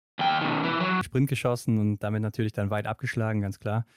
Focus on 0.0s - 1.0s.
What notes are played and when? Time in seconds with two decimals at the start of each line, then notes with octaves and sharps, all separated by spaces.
0.19 D#2 G5
0.41 B2 D#3
0.64 E3
0.80 F#3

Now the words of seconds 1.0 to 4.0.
Sprint geschossen und damit natürlich dann weit abgeschlagen, ganz klar.